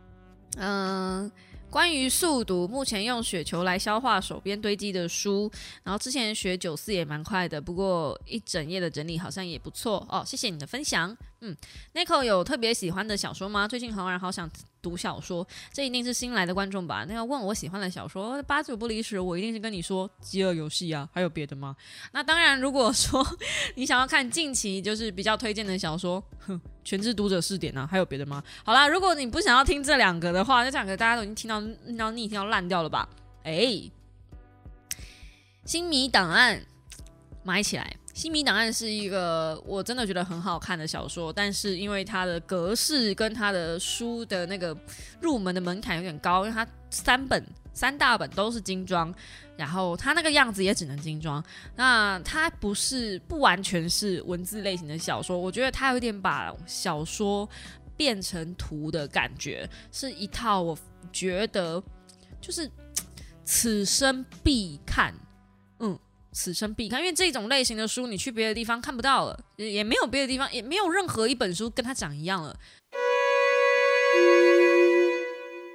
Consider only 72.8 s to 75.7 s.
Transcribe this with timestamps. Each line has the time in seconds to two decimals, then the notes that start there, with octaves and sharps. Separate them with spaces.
72.96 B4 C#5
74.13 F4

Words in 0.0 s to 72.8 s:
嗯。关于速读，目前用雪球来消化手边堆积的书，然后之前学九四也蛮快的，不过一整页的整理好像也不错哦。谢谢你的分享。嗯，Nico 有特别喜欢的小说吗？最近好像好想。读小说，这一定是新来的观众吧？那要问我喜欢的小说，八九不离十，我一定是跟你说《饥饿游戏》啊，还有别的吗？那当然，如果说你想要看近期就是比较推荐的小说，哼，《全职读者试点》啊，还有别的吗？好啦，如果你不想要听这两个的话，这两个大家都已经听到听到腻、听到烂掉了吧？哎，《新迷档案》买起来。《新迷档案》是一个我真的觉得很好看的小说，但是因为它的格式跟它的书的那个入门的门槛有点高，因为它三本三大本都是精装，然后它那个样子也只能精装。那它不是不完全是文字类型的小说，我觉得它有点把小说变成图的感觉，是一套我觉得就是此生必看，嗯。此生必看，因为这种类型的书，你去别的地方看不到了，也没有别的地方，也没有任何一本书跟他长一样了，